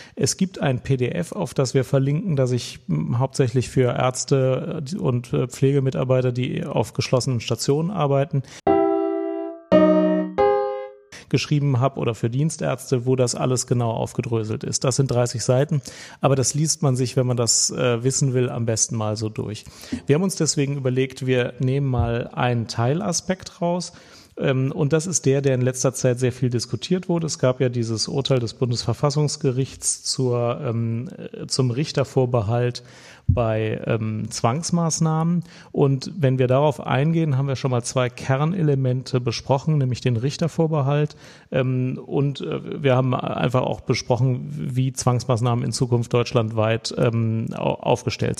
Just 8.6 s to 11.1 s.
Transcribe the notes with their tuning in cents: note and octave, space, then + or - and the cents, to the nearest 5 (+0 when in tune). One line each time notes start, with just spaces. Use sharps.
E4 +0 G4 +0 E5 +20
F#3 +0 D#4 +0 D#5 -40
G#4 -30 C5 +0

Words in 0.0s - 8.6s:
Es gibt ein PDF, auf das wir verlinken, das ich hm, hauptsächlich für Ärzte und äh, Pflegemitarbeiter, die auf geschlossenen Stationen arbeiten,